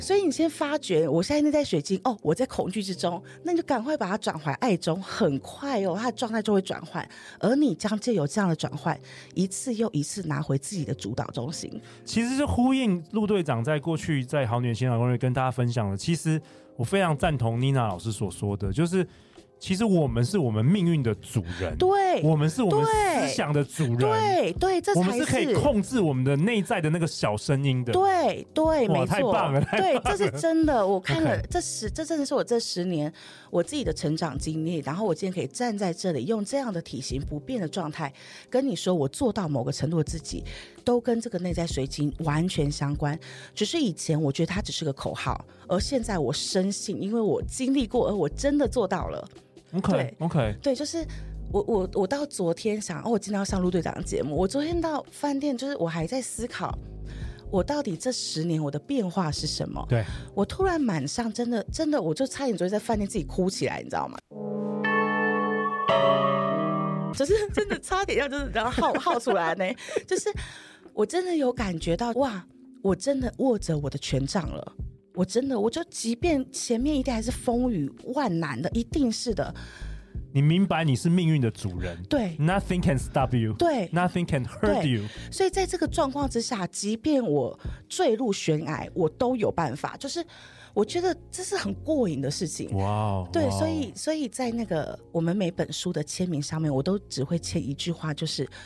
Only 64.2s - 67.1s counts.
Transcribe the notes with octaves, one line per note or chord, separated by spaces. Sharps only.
D3 G#3 B4
A4 C#6
C#3 G3 C#5 D#5 E5 A#5
D#3